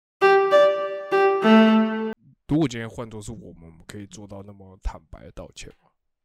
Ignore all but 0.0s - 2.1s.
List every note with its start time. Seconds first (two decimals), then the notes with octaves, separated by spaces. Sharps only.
0.22 G4
0.52 D5
1.12 G4
1.43 A3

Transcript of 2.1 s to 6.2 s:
如果今天换作是我们，我们可以做到那么坦白的道歉吗？